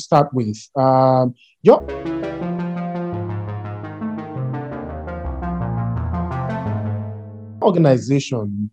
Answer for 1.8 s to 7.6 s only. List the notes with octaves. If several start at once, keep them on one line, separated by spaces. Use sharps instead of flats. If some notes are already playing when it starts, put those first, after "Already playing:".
Already playing: C#2 E3
C#3
E3
G3
F3
F3
F3
F3
G#2
G#2
G#2
G#2
D#3
A3
D#3
C3
D3
D#2
D#2
F3
C2
F3
A#2
A#2
E2
F3
C3
A3
G#2
G#2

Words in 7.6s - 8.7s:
organization,